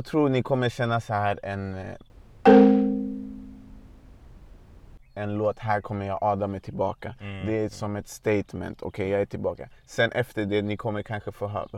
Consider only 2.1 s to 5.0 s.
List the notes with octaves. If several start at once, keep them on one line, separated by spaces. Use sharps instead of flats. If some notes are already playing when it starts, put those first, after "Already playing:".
G#3 C4 A4 A#4 C5 G5